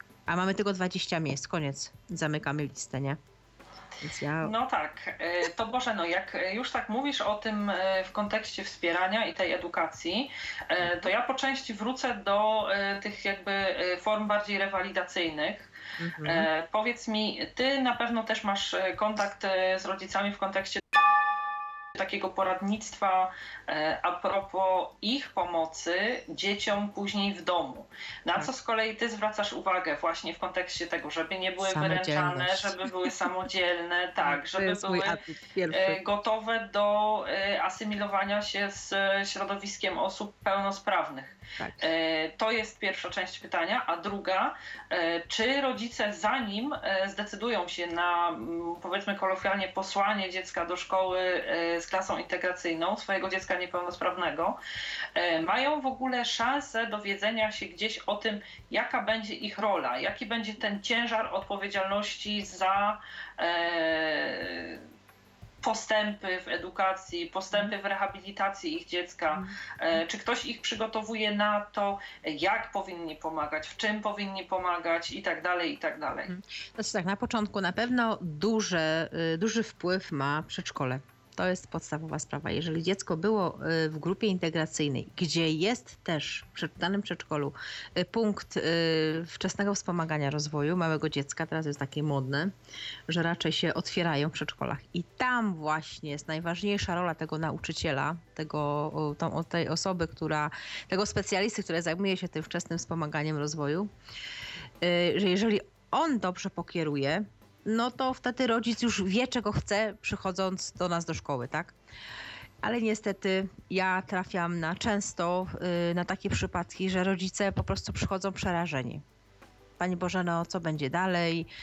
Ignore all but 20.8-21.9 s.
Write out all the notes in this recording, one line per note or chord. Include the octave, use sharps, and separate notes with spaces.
G#5 D6 A6 D#7